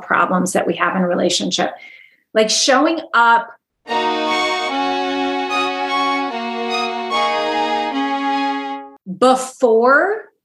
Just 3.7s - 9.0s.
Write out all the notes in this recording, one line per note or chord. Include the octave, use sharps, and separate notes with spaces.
A#3 D#4 F#4 A#5
C#6
C#4 F#4
C#4 F#4 D#6
C#6
A#3 F#4
D#6
A#3 D#4 G#4 C#6
A#5
C#4 G#4
G#5